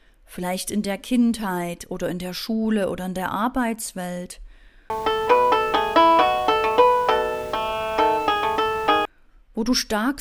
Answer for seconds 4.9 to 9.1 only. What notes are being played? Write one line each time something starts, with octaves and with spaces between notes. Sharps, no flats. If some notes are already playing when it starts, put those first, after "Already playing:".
Already playing: A3
A4
B2 B4
A4
A3 G#4
E4
B2 F#4
A4
A3
B4
B2 A4
A3
D#3 A4
G#4
A3
A4
D#3 G#4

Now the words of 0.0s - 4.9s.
vielleicht in der Kindheit oder in der Schule oder in der Arbeitswelt,